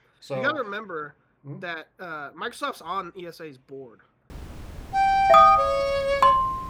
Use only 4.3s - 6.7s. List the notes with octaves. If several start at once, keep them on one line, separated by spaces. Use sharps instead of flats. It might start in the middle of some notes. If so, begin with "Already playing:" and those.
G5
E5 D#6
C#5
C6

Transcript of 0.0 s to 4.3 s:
So you gotta remember Hmm? that uh, Microsoft's on ESA's board,